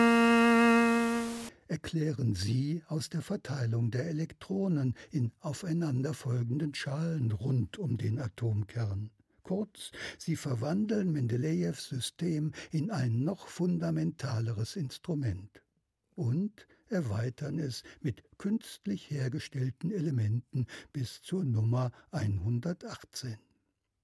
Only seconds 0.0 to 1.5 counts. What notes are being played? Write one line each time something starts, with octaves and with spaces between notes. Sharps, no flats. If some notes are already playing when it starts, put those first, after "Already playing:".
Already playing: A#3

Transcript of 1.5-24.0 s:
erklären sie aus der Verteilung der Elektronen in aufeinanderfolgenden Schalen rund um den Atomkern. Kurz, sie verwandeln Mendelejews System in ein noch fundamentaleres Instrument und erweitern es mit künstlich hergestellten Elementen bis zur Nummer 118.